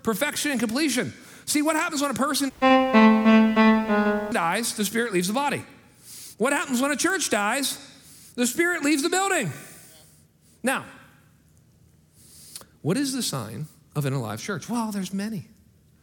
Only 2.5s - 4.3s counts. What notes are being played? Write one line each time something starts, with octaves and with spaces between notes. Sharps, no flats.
C4
A3
A3
A3
G#3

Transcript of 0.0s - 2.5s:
perfection and completion. See, what happens when a person